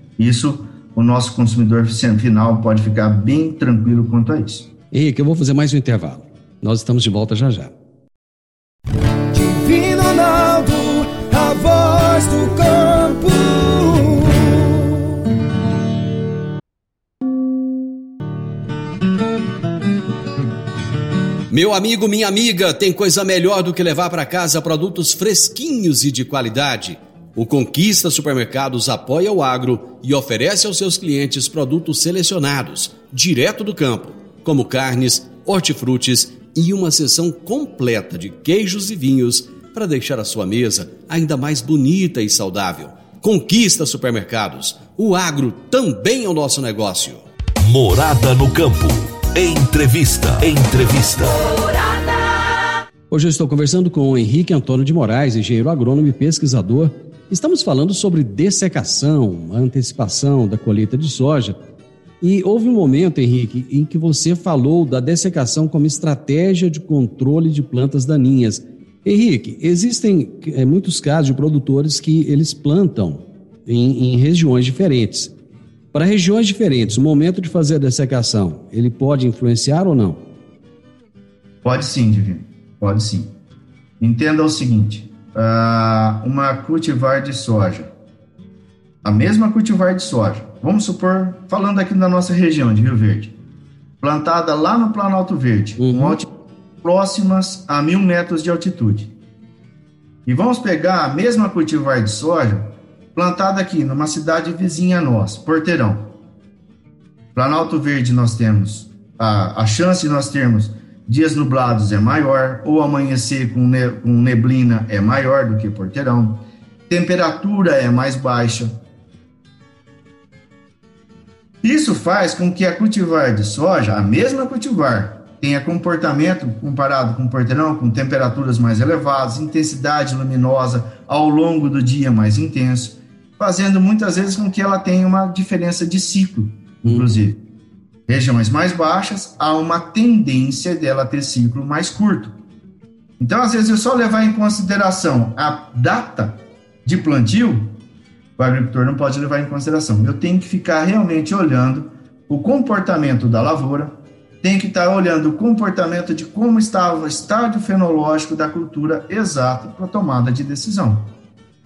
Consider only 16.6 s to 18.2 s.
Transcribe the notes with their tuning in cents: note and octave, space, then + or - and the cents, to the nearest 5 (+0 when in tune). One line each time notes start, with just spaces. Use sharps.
C4 -10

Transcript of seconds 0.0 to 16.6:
Isso o nosso consumidor final pode ficar bem tranquilo quanto a isso. Henrique, eu vou fazer mais um intervalo. Nós estamos de volta já já. Divino Ronaldo, a voz do campo.